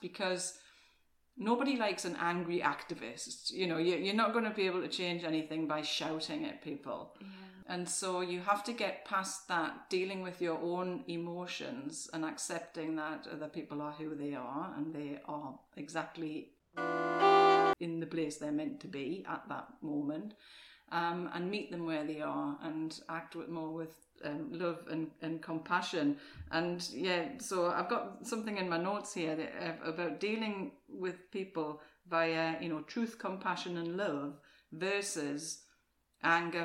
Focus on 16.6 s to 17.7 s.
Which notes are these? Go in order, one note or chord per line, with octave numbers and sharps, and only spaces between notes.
E3 B3 D4 F4
G4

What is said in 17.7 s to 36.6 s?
in the place they're meant to be at that moment um, and meet them where they are and act with more with um, love and, and compassion. And yeah, so I've got something in my notes here that, uh, about dealing with people via, you know, truth, compassion, and love versus anger,